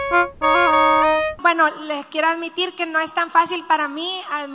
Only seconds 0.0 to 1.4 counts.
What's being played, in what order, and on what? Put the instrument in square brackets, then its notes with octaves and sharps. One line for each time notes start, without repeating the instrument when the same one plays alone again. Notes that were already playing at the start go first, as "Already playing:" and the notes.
Already playing: [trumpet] C#5
[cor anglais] F4
[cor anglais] D#4 [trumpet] C#5
[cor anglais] F4
D#4
[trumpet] C#5
D#5